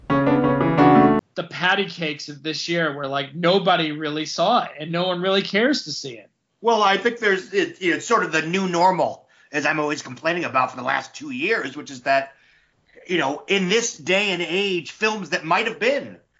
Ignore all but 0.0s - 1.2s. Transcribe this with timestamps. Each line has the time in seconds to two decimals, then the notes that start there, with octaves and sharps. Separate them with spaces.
0.10 C#3 C#4
0.26 B3 D4
0.44 C#3 C#4
0.61 E3
0.78 C#3 D4 F#4
0.95 A3